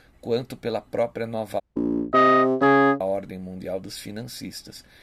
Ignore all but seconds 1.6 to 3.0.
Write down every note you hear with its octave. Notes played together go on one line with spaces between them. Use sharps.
A#1
C3 D#5
C#3 G#4